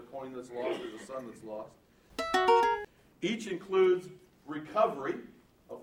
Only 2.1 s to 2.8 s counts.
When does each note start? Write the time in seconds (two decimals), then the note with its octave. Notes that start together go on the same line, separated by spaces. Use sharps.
2.19 E5
2.34 F#4
2.48 A#4
2.63 G#4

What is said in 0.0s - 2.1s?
coin that's lost, there's a son that's lost.